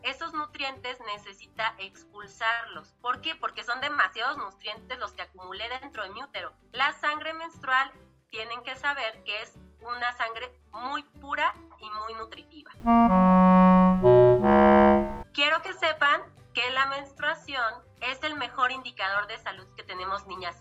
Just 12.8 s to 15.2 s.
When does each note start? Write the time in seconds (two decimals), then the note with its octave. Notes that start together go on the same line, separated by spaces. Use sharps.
12.85 A#3
13.09 F#3
14.03 B2
14.39 C#2